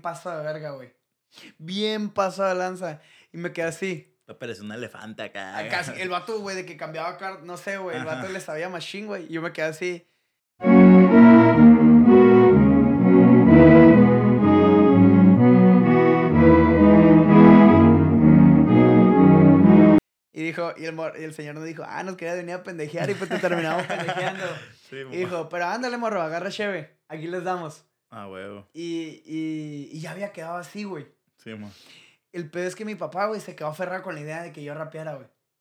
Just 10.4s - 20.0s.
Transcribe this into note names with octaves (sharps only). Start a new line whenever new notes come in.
F#3 A#3 C#4 F#4 C#5
A#2 A#3 E4 A#4
D#2 D#3 A#3
A#2 G#3 B3 F#4 A#4
D#2 C#3 G#3 C#4
B2 F#3 A#3 C#4
E2 D#3 A#3 E4 B4
B2 G#3 B3
F#2 C#3 G#3 D#4 G#4
G#2 F#3 C#4
B2 F#3 B3
E3 B3 F#4
E2 D#3 A#3 E4 B4
E3 G#3 D#4
E3 G#3 B3 E4 G#4
F#2 D#3 A#3
D#2 D#3 F#3 C#4
B2 F#3 A#3 D#4 G#4
F#2 D#3 F#3 C#4
E3 G#3 D#4 F#4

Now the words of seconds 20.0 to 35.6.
Y dijo, y el, y el señor nos dijo, ah, nos quería venir a pendejear y pues te terminamos pendejeando. Sí, y dijo, pero ándale, morro, agarra cheve, aquí les damos. Ah, huevo. Y, y, y ya había quedado así, güey. Sí, mo. El pedo es que mi papá, güey, se quedó aferrado con la idea de que yo rapeara, güey.